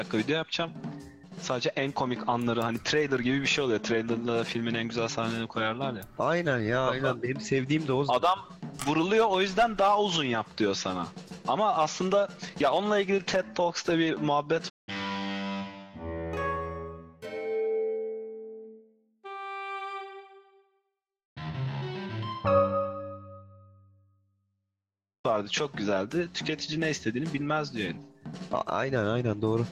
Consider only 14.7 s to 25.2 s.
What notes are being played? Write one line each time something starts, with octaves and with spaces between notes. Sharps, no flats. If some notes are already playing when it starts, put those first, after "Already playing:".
G2
E2
G#4 C#5
A3 C4 D#4
G4
D#2
C3
C#2
F#4
G3
A2
C6
G2 C#5 D#6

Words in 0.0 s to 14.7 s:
dakika video yapacağım. Sadece en komik anları hani trailer gibi bir şey oluyor. Trailer'da filmin en güzel sahnelerini koyarlar ya. Aynen ya aynen benim sevdiğim de o. Adam vuruluyor o yüzden daha uzun yap diyor sana. Ama aslında ya onunla ilgili TED Talks'ta bir muhabbet